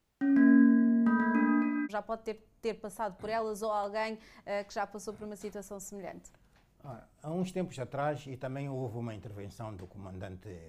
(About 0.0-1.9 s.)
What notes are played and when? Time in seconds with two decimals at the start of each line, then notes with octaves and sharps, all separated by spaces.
0.21 C#4
0.36 A#3
1.06 A3
1.20 A#3
1.35 D4
1.62 D4